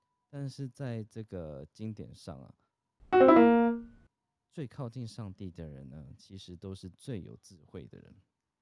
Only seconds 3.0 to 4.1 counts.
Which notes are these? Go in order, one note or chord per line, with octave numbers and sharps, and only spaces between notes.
F#4
C4
E4
A#3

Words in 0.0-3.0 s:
但是在这个经典上啊。